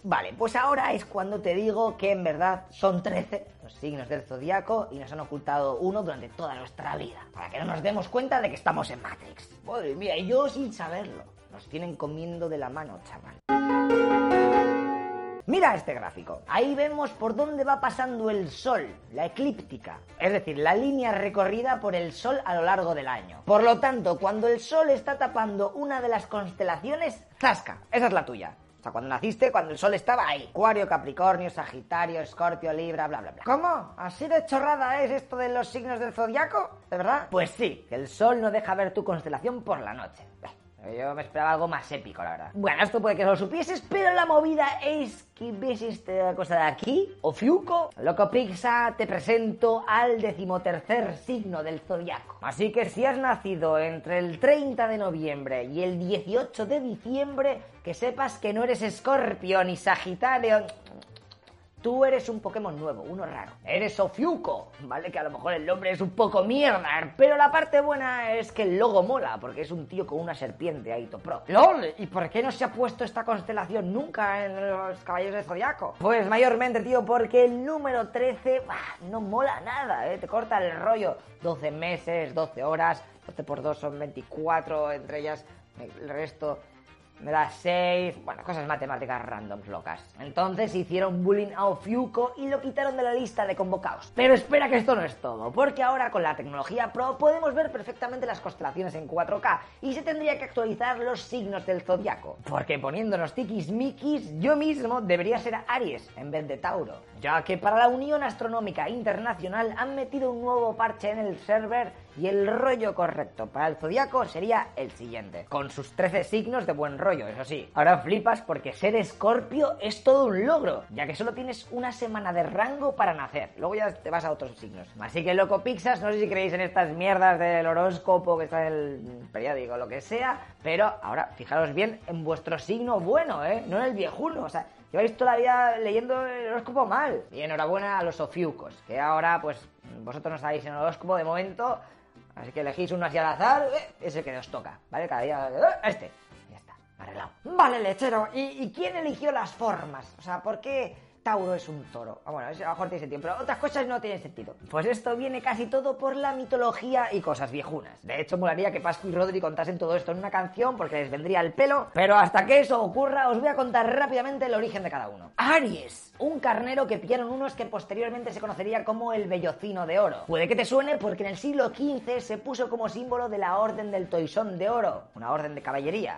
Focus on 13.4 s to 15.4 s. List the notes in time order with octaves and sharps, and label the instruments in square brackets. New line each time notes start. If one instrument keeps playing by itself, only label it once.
[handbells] C#4 [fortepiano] G#4
[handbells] C#4 [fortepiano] B4
[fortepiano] A#4 [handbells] B4
[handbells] C#4 [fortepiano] G#4
[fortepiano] F#4 [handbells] B4
[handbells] C#4 [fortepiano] G#4